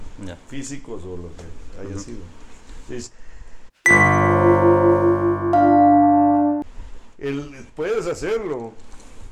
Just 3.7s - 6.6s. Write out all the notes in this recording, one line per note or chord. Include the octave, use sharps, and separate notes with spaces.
G1 F4 B6
A#4 C5 C#5
D4 F5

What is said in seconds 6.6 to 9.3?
el- puedes hacerlo.